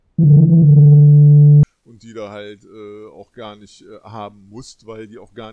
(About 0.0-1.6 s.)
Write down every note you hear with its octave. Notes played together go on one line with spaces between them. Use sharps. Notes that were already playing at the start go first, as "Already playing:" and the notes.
E3
D3
E3
E3
D3
D3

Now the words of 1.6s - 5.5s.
und die da halt äh, auch gar nicht äh, haben musst, weil die auch gar